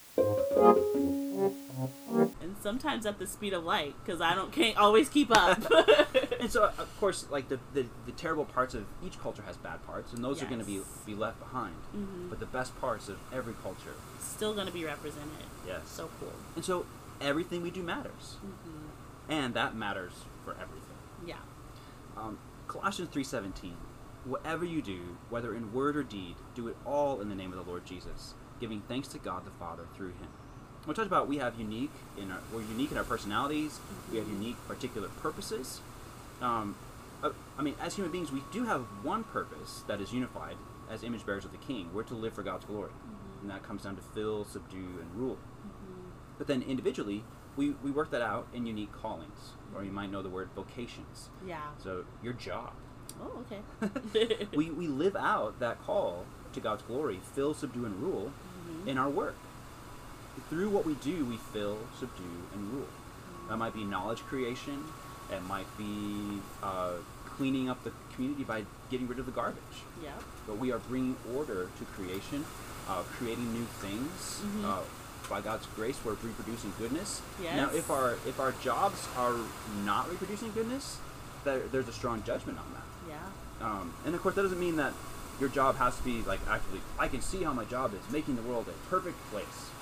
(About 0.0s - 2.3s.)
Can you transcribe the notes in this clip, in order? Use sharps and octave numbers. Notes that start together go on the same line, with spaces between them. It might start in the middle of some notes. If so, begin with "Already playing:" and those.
G#2 C5
C#5
C#5
G3 A#3 F4 G#4 C5
G#4
F2 C#4
C#3 G3
C3
E3 G3 A#3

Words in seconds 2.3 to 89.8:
and sometimes at the speed of light because I don't can't always keep up. And so, of course, like the, the, the terrible parts of each culture has bad parts, and those are going to be be left behind. Mhm. But the best parts of every culture, Still gonna be represented. yes. So cool. and so everything we do matters, hmm and that matters for everything. Yeah. Um, Colossians three seventeen, whatever you do, whether in word or deed, do it all in the name of the Lord Jesus, giving thanks to God the Father through Him. We talked about we have unique in our we're unique in our personalities. We have unique particular purposes. Um, uh, I mean, as human beings, we do have one purpose that is unified as image bearers of the King. We're to live for God's glory, and that comes down to fill, subdue, and rule. But then individually, we, we work that out in unique callings, or you might know the word vocations. Yeah. So your job. Oh, okay. we, we live out that call to God's glory, fill, subdue, and rule in our work. Through what we do, we fill, subdue, and rule. That might be knowledge creation. It might be uh, cleaning up the community by getting rid of the garbage. yeah. But we are bringing order to creation, uh, creating new things. Uh, by God's grace, we're reproducing goodness. Now, if our if our jobs are not reproducing goodness, there, there's a strong judgment on that. Yeah. Um, and of course, that doesn't mean that your job has to be like actively. I can see how my job is making the world a perfect place.